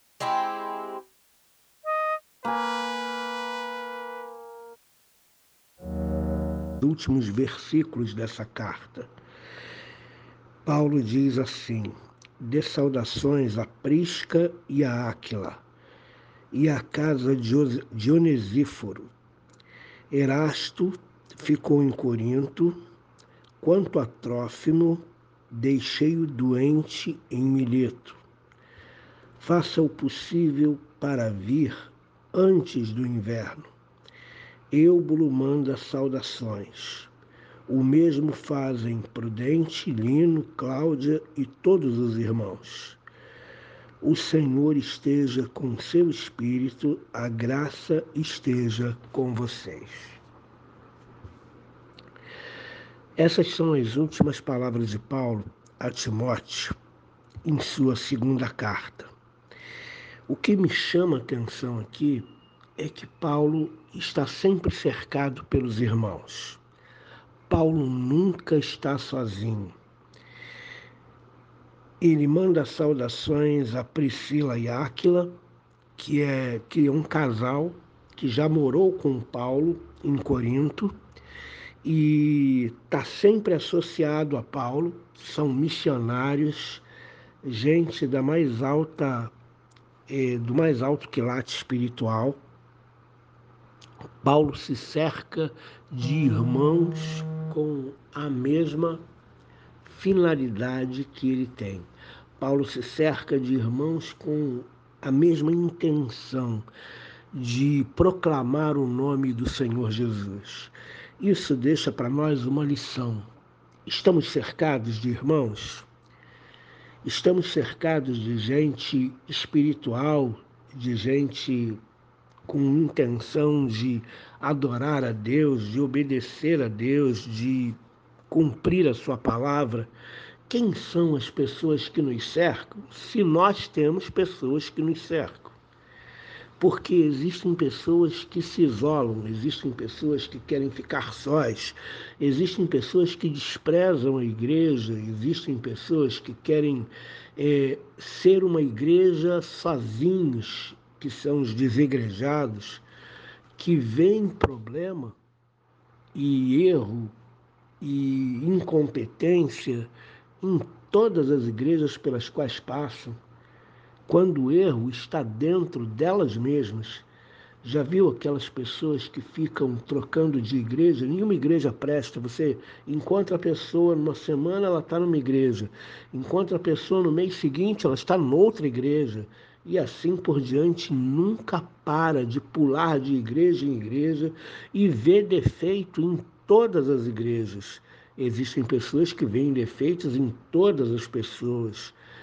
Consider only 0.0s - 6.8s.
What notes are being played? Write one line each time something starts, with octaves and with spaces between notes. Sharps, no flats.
G#3 C4 E4 G4
D#5
A#3 B4 G#5
D#2 F#3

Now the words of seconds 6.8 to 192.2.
últimos versículos dessa carta. Paulo diz assim: Dê saudações a Prisca e a Áquila, e à casa de Onesíforo. Erasto ficou em Corinto, quanto a Trófimo, deixei-o doente em Mileto. Faça o possível para vir antes do inverno. Eubulo manda saudações. O mesmo fazem Prudente, Lino, Cláudia e todos os irmãos. O Senhor esteja com seu espírito, a graça esteja com vocês. Essas são as últimas palavras de Paulo a Timóteo em sua segunda carta. O que me chama a atenção aqui é que Paulo está sempre cercado pelos irmãos. Paulo nunca está sozinho. Ele manda saudações a Priscila e Áquila, que é, que é um casal que já morou com Paulo em Corinto e está sempre associado a Paulo, são missionários, gente da mais alta, eh, do mais alto quilate espiritual. Paulo se cerca de irmãos com a mesma finalidade que ele tem. Paulo se cerca de irmãos com a mesma intenção de proclamar o nome do Senhor Jesus. Isso deixa para nós uma lição. Estamos cercados de irmãos? Estamos cercados de gente espiritual, de gente com intenção de adorar a Deus, de obedecer a Deus, de cumprir a Sua palavra, quem são as pessoas que nos cercam se nós temos pessoas que nos cercam? Porque existem pessoas que se isolam, existem pessoas que querem ficar sós, existem pessoas que desprezam a igreja, existem pessoas que querem é, ser uma igreja sozinhos que são os desigrejados, que veem problema e erro e incompetência em todas as igrejas pelas quais passam, quando o erro está dentro delas mesmas. Já viu aquelas pessoas que ficam trocando de igreja? Nenhuma igreja presta. Você encontra a pessoa numa semana, ela está numa igreja. Encontra a pessoa no mês seguinte, ela está noutra igreja e assim por diante, nunca para de pular de igreja em igreja e ver defeito em todas as igrejas. Existem pessoas que veem defeitos em todas as pessoas,